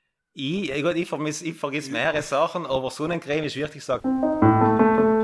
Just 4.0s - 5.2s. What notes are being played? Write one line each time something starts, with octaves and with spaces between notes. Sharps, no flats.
C4
D#4
A2
A3
A3
A3